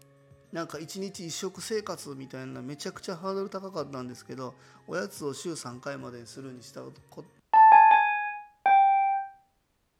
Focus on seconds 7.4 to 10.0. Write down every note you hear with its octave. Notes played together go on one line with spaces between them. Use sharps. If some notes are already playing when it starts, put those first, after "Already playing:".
A5
G#5
G#5
G5